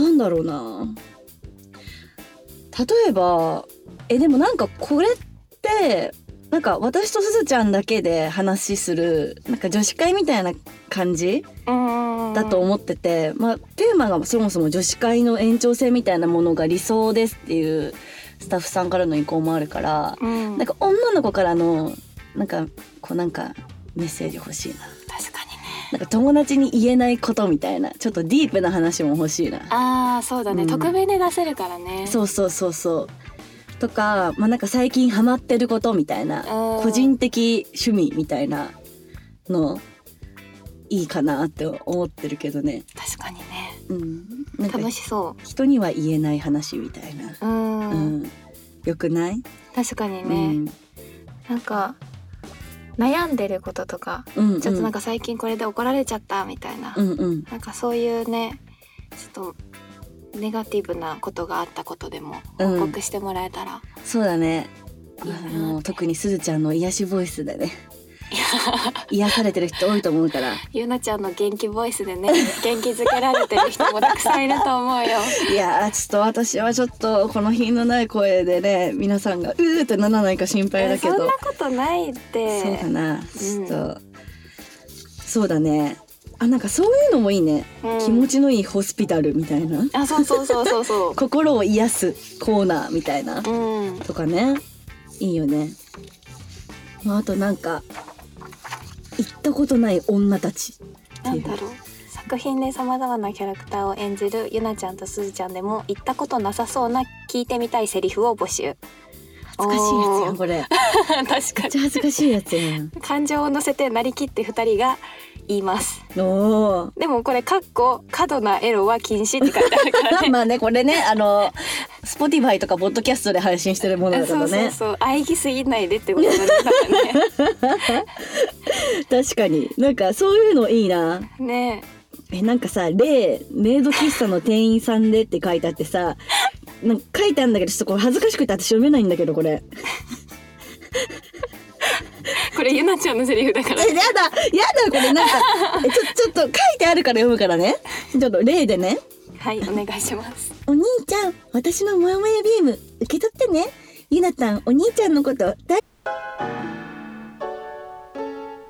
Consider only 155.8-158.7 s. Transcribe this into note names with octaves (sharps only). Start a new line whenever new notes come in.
C5 E5 G#5 F#6
D2 B2 D#3 F#4 D5 G#5
D2 E3
F#4 A4 C#5 D5
C#4 A4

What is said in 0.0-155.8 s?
なんだろうな。例えばえでもなんかこれってなんか私とすずちゃんだけで話するなんか女子会みたいな感じうん。だと思ってて、まあテーマがそもそも女子会の延長線みたいなものが理想ですっていうスタッフさんからの意向もあるから、うん。なんか女の子からのなんかこうなんかメッセージ欲しいな。確かにねなんか友達に言えないことみたいなちょっとディープな話も欲しいな。ああそうだね、うん匿名で出せるからねそうそうそうそう。とか、まあ、なんか最近ハマってることみたいなうん個人的趣味みたいなのいいかなって思ってるけどね。確かにねうん。なんか楽しそ人には言えない話みたいな。ううん、うん。よくない？確かにうね、ん。なんか悩んでることとか、うんうん。ちょっとなんか最近これで怒られちゃったみたいな、うんうん。なんかそういうねちょっとネガティブなことがあったことでもうん報告してもらえたら、そうだね。あの特にすずちゃんの癒しボイスでね。癒されてる人多いと思うから。ゆうなちゃんの元気ボイスでね元気づけられてる人もたくさんいると思うよ。いやーちょっと私はちょっとこの品のない声でね皆さんがうーってならないか心配だけど。そんなことないって。そうだな。ちょっと、そうだね。あなんかそういうのもいいね、うん。気持ちのいいホスピタルみたいな。あそうそうそうそうそ 心を癒すコーナーみたいな。ううん。とかね。いいよね、まあ、あとなんか行ったことない女たち。なんだろう。作品でさまざまなキャラクターを演じるゆなちゃんとすずちゃんでも言ったことなさそうな聞いてみたいセリフを募集。恥ずかしいやつやんこれ。確かめっちゃ恥ずかしいやつやん。に感情を乗せてなりきって二人が言います。でもこれかっこ過度なエロは禁止って書いてあるからね。まあねこれねあの Spotify とかポッドキャストで配信してるものだかそうそうそう。愛ぎすぎないでってことだね。確かに。なんかそういうのいいな。ね。ねえなんかさ「例メイド喫茶の店員さんで」って書いてあってさなんか書いてあるんだけどちょっとこれ恥ずかしくて私読めないんだけどこれ。これゆなちゃんのセリフだから。えやだやだこれなんか。えちょちょっと書いてあるから読むからね。ちょっと例でね。はいお願いしますお兄ちゃん、私のもやもやビーム、受け取ってね。ゆなたん、お兄ちゃんのこと大好